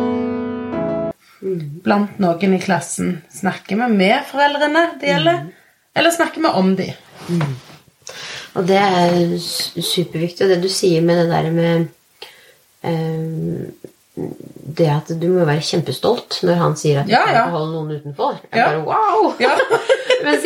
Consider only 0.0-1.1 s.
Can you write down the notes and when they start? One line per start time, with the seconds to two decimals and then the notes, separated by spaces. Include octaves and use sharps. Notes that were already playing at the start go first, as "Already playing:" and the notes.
Already playing: G2 A3 B3
0.72 D2 C#3 E3 E4
0.89 E4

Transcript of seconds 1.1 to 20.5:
blant noen i klassen? Snakker vi med foreldrene det gjelder, eller snakker vi om de? Og det er superviktig. Og det du sier med det der med eh, Det at du må være kjempestolt når han sier at du Ja, kan ja. ikke holde noen utenfor. Jeg Ja. bare wow! Ja. Mens